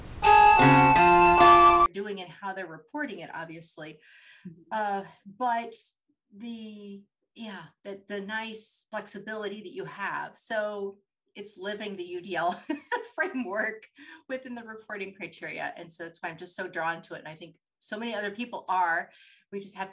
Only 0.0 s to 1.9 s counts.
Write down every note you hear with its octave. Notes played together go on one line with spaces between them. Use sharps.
G#4 A5
C#3 C4 F#4
F3 F4
F4 D6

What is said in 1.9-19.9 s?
doing and how they're reporting it, obviously. Mm-hmm. Uh, but the yeah, the, the nice flexibility that you have. So it's living the UDL framework within the reporting criteria. And so that's why I'm just so drawn to it. And I think so many other people are. We just have